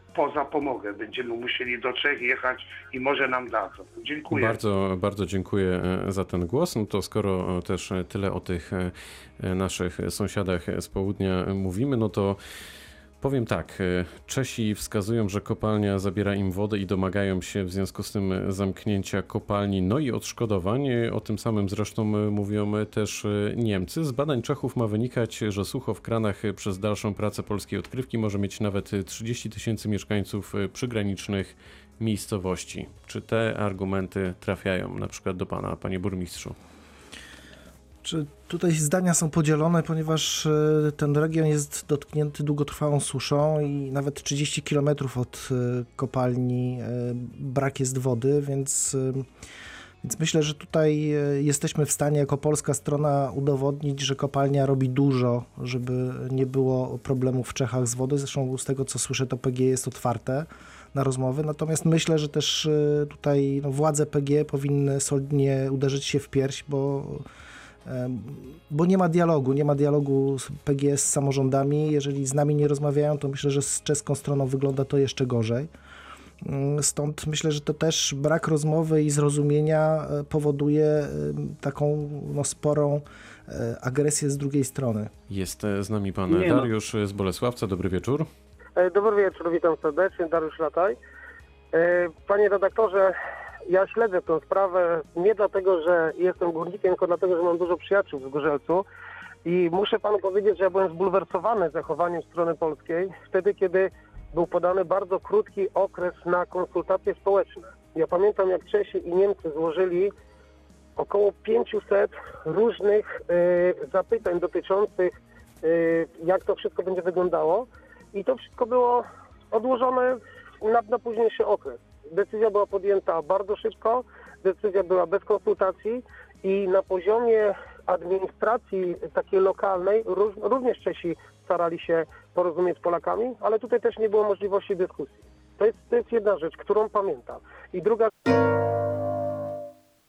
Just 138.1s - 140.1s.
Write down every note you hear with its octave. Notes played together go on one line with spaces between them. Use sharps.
G#1 A#4 B4 C#5 D5